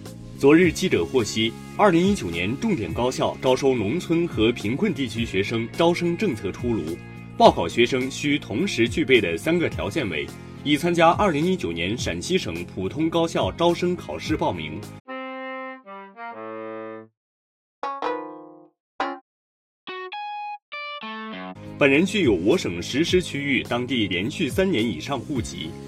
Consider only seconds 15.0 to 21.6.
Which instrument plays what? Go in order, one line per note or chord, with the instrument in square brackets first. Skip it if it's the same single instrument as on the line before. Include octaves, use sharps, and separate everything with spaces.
[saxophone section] C4
G3
A#3
A2
[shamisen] C#4
D#3 F3 B4
C4 C#4 F4
[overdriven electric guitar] F#4
G#5
D5
A3
F#2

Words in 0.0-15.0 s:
昨日，记者获悉，二零一九年重点高校招收农村和贫困地区学生招生政策出炉。报考学生需同时具备的三个条件为：已参加二零一九年陕西省普通高校招生考试报名，